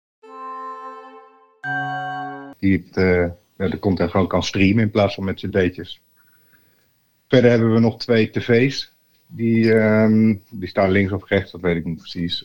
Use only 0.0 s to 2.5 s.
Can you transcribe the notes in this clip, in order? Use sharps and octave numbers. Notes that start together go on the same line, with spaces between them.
C4 A4
C#3 C#4 F#5 G6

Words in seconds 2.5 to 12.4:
Die het, de content gewoon kan streamen in plaats van met cd'tjes. Verder hebben we nog twee tv's. Die, ehm, die staan links of rechts, dat weet ik niet precies.